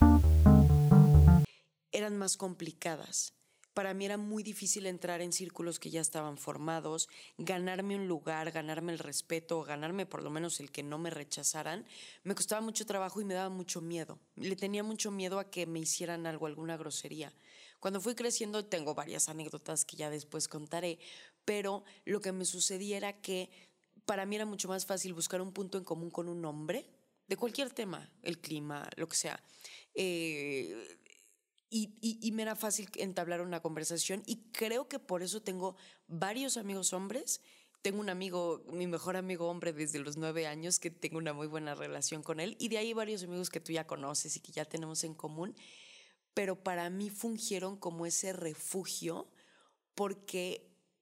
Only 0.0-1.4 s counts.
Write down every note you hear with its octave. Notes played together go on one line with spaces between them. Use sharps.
D#2 A#3 D4
D#2
D3 G#3 C4
D3
D3 D#3 G3
D#2
F3